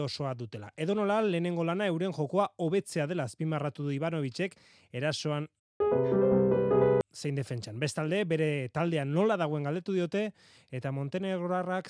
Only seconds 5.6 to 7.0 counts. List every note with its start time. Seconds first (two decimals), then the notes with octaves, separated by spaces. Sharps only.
5.80 G#4
5.91 C3 B4
6.12 G3
6.21 C5
6.31 C2
6.51 G3 B4
6.71 C3 G#4
6.81 B4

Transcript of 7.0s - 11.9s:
zein defentsan. Bestalde, bere taldean nola dagoen galdetu diote, eta Montenegrarrak